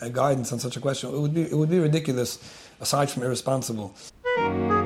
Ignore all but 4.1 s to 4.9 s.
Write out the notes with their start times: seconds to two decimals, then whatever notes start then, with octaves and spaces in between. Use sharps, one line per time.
4.25 B4
4.36 F#2 D#3 A#3 C#4 F#4 A#4
4.70 G#4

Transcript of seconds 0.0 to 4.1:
a, guidance on such a question, it would be it would be ridiculous. Aside from irresponsible,